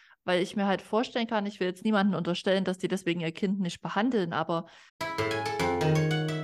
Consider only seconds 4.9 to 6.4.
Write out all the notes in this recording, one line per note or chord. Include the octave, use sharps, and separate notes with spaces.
E4
A2
G#5
A4
F2
D#3
C#5
F#5
E5